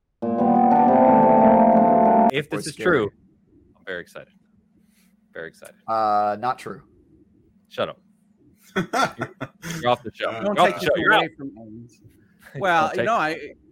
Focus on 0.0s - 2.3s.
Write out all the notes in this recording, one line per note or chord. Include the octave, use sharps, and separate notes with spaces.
A#2
G3 B3
G3
B3 D4
C3
E3 A3
C3
F3 A#3
F3
A3 D4
B2
G3 A#3 D4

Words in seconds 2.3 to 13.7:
If this is scary. true, I'm very excited. Very excited. Uh, not true. Shut up. You're off the show. Don't take the show. You're out. away from Ames. Well, you know, I